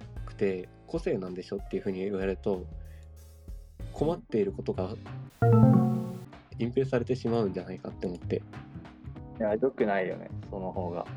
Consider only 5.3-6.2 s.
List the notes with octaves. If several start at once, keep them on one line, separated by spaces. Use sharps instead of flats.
A#2
A3
C3
F#3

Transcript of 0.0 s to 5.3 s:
くて個性なんでしょっていうふうに言われると困っていることが